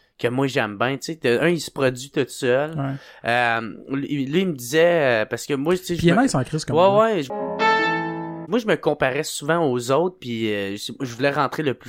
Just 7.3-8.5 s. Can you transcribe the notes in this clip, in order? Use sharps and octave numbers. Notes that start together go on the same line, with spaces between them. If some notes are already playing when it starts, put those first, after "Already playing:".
Already playing: G#3 C#4
F2
A3 A4
E3